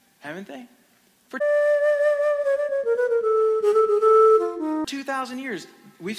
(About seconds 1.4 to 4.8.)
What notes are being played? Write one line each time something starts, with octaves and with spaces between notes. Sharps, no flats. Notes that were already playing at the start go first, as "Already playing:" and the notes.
Already playing: D5
C#5
D5
C#5
A#4
B4
A#4
A4
G#4
A4
G#4
A4
F4
D#4